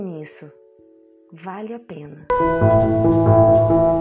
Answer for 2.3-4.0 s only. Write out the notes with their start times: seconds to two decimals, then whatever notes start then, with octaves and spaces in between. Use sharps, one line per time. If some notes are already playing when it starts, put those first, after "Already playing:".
Already playing: B4
2.40 E3
2.61 A2
2.83 A2
3.04 E3
3.26 A2
3.48 E3
3.70 E3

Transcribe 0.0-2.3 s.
nisso, vale a pena.